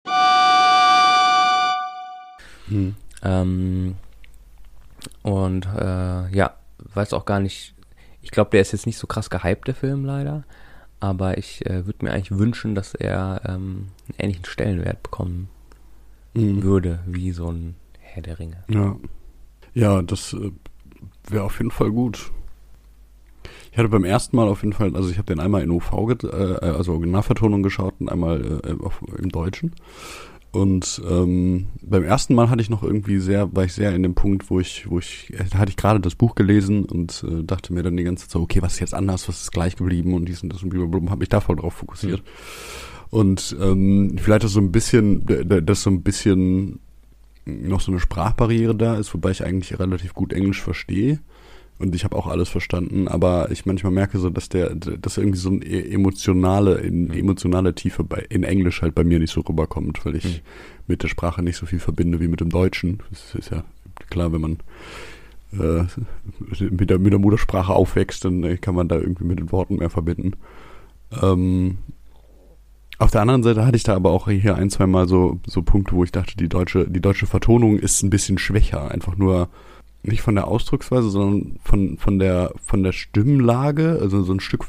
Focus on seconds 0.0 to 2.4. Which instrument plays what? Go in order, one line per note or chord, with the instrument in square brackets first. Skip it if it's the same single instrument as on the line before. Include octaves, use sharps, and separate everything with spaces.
[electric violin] F#5 D6